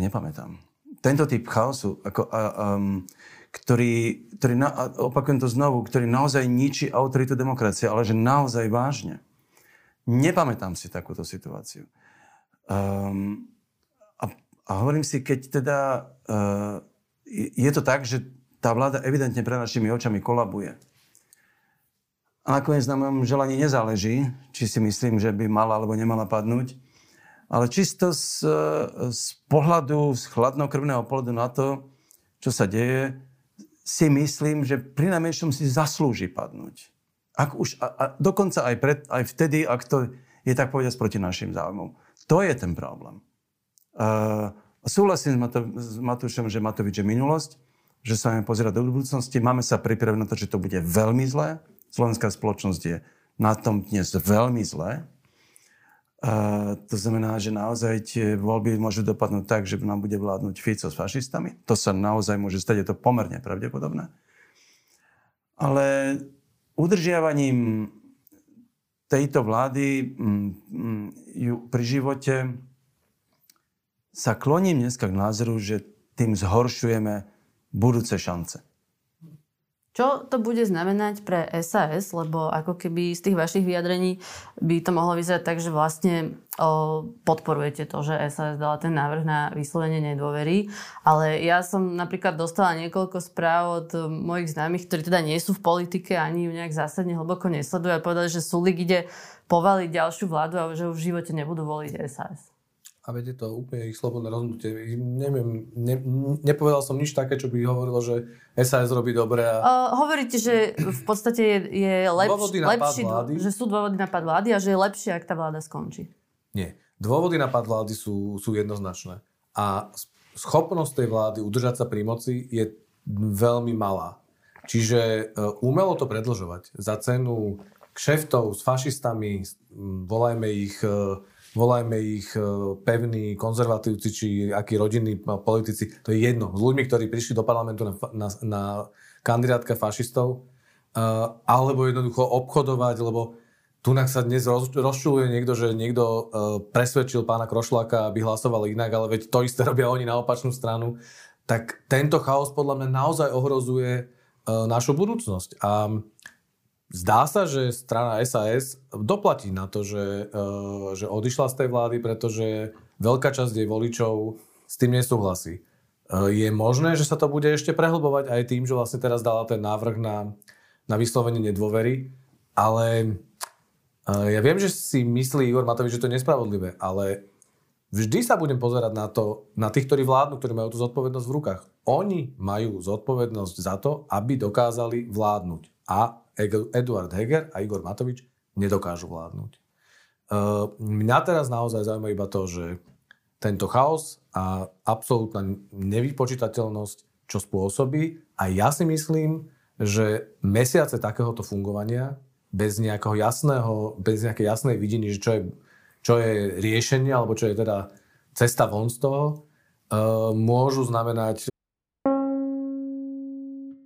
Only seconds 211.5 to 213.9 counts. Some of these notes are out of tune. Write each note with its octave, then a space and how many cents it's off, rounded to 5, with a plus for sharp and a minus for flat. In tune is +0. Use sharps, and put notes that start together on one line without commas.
C#4 -35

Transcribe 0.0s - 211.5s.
nepamätám. Tento typ chaosu, ako, a, um, ktorý, ktorý na, opakujem to znovu, ktorý naozaj ničí autoritu demokracie, ale že naozaj vážne. Nepamätám si takúto situáciu. Um, a, a hovorím si, keď teda uh, je to tak, že tá vláda evidentne pre našimi očami kolabuje. A nakoniec na mojom želaní nezáleží, či si myslím, že by mala alebo nemala padnúť. Ale čisto z, z pohľadu, z chladnokrvného pohľadu na to, čo sa deje, si myslím, že pri najmenšom si zaslúži padnúť. Ak už, a, a dokonca aj, pred, aj vtedy, ak to je tak povedať proti našim záujmom. To je ten problém. Uh, súhlasím s, Mato, s Matúšom, že Matovič je minulosť, že sa máme pozerať do budúcnosti. Máme sa pripraviť na to, že to bude veľmi zlé. Slovenská spoločnosť je na tom dnes veľmi zlé. Uh, to znamená, že naozaj tie voľby môžu dopadnúť tak, že nám bude vládnuť Fico s fašistami. To sa naozaj môže stať, je to pomerne pravdepodobné. Ale udržiavaním tejto vlády mm, mm, ju pri živote sa kloním dneska k názoru, že tým zhoršujeme budúce šance. Čo to bude znamenať pre SAS, lebo ako keby z tých vašich vyjadrení by to mohlo vyzerať tak, že vlastne o, podporujete to, že SAS dala ten návrh na vyslovenie nedôvery, ale ja som napríklad dostala niekoľko správ od mojich známych, ktorí teda nie sú v politike, ani ju nejak zásadne hlboko nesledujú a povedali, že Sulik ide povaliť ďalšiu vládu a že už v živote nebudú voliť SAS a viete to úplne ich slobodné rozhodnutie. Neviem, ne, nepovedal som nič také, čo by hovorilo, že SAS robí dobre. A... Uh, hovoríte, že v podstate je, je lepš, lepší, vlády. že sú dôvody na pad vlády a že je lepšie, ak tá vláda skončí. Nie. Dôvody na pad vlády sú, sú jednoznačné. A schopnosť tej vlády udržať sa pri moci je veľmi malá. Čiže uh, umelo to predlžovať za cenu kšeftov s fašistami, volajme ich uh, volajme ich e, pevní konzervatívci, či akí rodinní politici, to je jedno. S ľuďmi, ktorí prišli do parlamentu na, na, na kandidátka fašistov, uh, alebo jednoducho obchodovať, lebo tu sa dnes roz, rozčuluje niekto, že niekto uh, presvedčil pána Krošláka, aby hlasoval inak, ale veď to isté robia oni na opačnú stranu. Tak tento chaos podľa mňa naozaj ohrozuje uh, našu budúcnosť. A Zdá sa, že strana SAS doplatí na to, že, uh, že odišla z tej vlády, pretože veľká časť jej voličov s tým nesúhlasí. Uh, je možné, že sa to bude ešte prehlbovať aj tým, že vlastne teraz dala ten návrh na, na vyslovenie nedôvery, ale uh, ja viem, že si myslí Igor Matovič, že to je nespravodlivé, ale vždy sa budem pozerať na to, na tých, ktorí vládnu, ktorí majú tú zodpovednosť v rukách. Oni majú zodpovednosť za to, aby dokázali vládnuť. A Eduard Heger a Igor Matovič nedokážu vládnuť. Uh, mňa teraz naozaj zaujíma iba to, že tento chaos a absolútna nevypočítateľnosť, čo spôsobí. A ja si myslím, že mesiace takéhoto fungovania bez nejakého jasného, bez nejakej jasnej vidiny, že čo je, čo je riešenie, alebo čo je teda cesta von z toho, uh, môžu znamenať